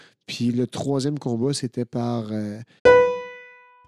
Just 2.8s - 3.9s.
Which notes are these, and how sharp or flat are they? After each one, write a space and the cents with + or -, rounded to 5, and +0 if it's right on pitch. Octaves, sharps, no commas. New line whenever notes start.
B4 +0